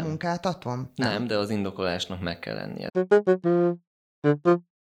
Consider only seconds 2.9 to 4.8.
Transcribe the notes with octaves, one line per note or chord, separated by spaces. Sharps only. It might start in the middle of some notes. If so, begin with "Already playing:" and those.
F#3
G#3
F#3
F3
D3
F3